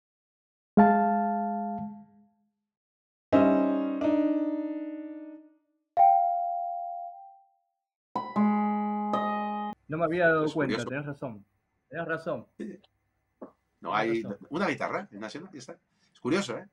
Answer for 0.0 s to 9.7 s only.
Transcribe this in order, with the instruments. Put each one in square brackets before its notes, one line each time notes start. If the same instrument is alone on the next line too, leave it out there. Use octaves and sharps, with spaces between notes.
[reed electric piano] G#3 F5 A5
[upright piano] G3 C#4 D#4 C5 D#5 E5
D4 D#4
[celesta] F5 G5
[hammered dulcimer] B5
G#3
D#5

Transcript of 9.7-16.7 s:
No me había dado cuenta, tenés razón. Tenés razón. No, hay una guitarra, el National, ya está. Es curioso, ¿eh?